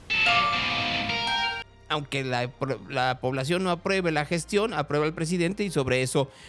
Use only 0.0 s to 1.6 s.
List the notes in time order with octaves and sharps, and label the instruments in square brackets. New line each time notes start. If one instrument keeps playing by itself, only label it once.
[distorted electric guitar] F#3 A4
[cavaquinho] F5 D6
[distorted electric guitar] G#2 B2
A#4
[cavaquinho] G5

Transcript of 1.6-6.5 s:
Aunque la, la población no apruebe la gestión, aprueba el presidente y sobre eso